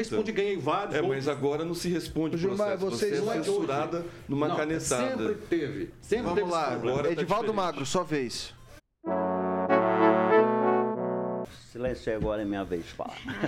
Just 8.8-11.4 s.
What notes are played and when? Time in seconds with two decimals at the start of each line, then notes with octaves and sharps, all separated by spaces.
9.05 F#2 F#3 A3 E4
9.67 A2 F#3 A3 C#4 F#4
9.99 E4 A4
10.30 B2 A3 E4 A4
10.61 C#4 F#4
10.93 B2 F#3 A3